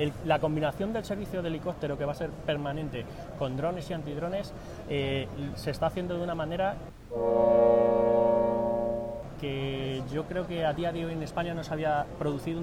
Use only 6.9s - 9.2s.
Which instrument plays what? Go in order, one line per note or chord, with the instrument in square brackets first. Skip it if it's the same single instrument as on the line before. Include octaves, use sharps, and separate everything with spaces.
[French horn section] A#2 G#3 A#4 C#5 D5